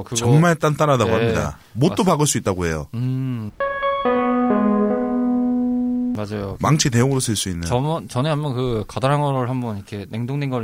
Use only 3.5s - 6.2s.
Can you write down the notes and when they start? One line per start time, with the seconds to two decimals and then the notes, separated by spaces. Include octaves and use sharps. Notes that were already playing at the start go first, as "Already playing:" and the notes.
3.60 C#5
3.83 C#6
4.05 B3
4.50 G#3
4.90 B3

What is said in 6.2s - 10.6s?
맞아요. 망치 대용으로 쓸수 있는. 저, 전에 한번 그 가다랑어를 한번 이렇게 냉동된 걸